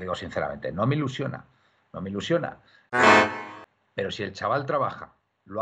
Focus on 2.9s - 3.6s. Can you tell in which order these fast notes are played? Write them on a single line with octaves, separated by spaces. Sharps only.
B2 F2 A3 G#2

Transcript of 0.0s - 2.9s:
digo sinceramente, no me ilusiona, no me ilusiona.